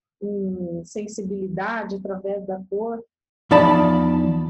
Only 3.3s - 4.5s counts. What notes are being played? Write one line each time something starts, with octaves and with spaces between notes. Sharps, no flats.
E2 F3 D#4 D5 A5 B5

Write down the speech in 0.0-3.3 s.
em sensibilidade através da cor.